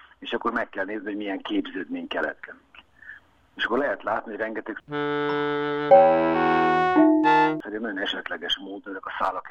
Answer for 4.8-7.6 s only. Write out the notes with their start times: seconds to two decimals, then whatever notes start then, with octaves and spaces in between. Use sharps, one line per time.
4.90 D3
5.29 B5
5.91 E2 E4 C#5 G5
6.35 F#4
6.96 D#4 F4 E5
7.24 D#3 A5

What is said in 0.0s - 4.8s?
és akkor meg kell nézni, hogy milyen képződmény keletkezik. És akkor lehet látni, hogy rengeteg